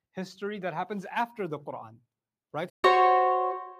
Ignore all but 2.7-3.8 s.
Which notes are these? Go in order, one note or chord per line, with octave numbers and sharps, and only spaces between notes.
F#4 C5 C#5 C#6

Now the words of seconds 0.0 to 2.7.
history that happens after the Quran, right?